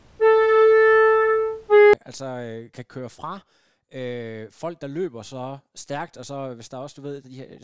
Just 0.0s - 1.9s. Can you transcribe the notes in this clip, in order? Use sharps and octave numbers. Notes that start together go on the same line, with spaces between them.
A4
G#4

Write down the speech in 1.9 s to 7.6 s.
altså, øh, kan køre fra øh, folk, der løber så stærkt, og så hvis der også, du ved, de her